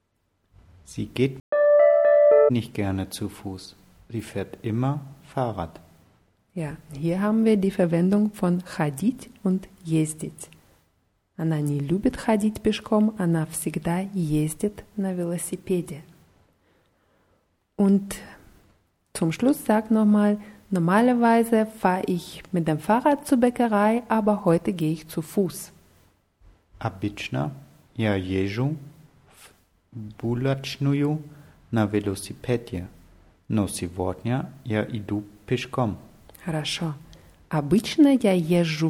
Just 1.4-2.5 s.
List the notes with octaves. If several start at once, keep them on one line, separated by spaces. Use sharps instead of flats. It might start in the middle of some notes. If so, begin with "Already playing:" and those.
D5
E5
D5
A4